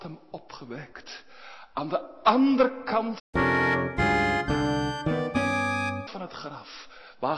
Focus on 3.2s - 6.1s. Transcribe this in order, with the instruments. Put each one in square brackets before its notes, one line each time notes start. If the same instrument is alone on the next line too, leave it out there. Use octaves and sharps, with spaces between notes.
[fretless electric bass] F2 C3 [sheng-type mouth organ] C#4 D4 A#4
[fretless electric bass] C#2 G2 F#3 [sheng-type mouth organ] F4 G#4 C6
[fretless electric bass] C2 D3 [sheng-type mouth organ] D4 G6
[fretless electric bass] D#3 B3 [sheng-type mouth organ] D5
[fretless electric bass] G2 B3 C#4 [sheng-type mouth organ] G#5 D6 D#6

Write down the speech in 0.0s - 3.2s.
hem opgewekt. Aan de andere kant